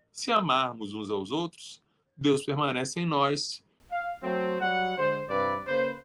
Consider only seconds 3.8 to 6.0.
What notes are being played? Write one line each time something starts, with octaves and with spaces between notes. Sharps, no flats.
F5
F#3 A3 C4
F#3 G3 F#5
D3 G#3 C5
G2 C3 E3 B4 D5
C#3 A#3 B4 C5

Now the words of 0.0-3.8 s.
Se amarmos uns aos outros, Deus permanece em nós